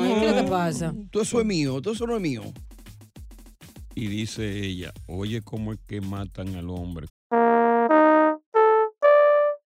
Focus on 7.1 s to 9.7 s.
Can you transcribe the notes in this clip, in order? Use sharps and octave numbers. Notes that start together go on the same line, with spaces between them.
A#3
D#4
A4
D5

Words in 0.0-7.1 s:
¿Qué es lo que pasa? Todo eso es mío, todo eso no es mío. Y dice ella, oye, ¿cómo es que matan al hombre?